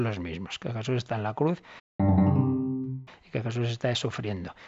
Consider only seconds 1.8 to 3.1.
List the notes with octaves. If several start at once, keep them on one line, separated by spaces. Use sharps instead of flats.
G2
F#2
G2
C#3
C3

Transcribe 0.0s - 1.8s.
los mismos, que Jesús está en la cruz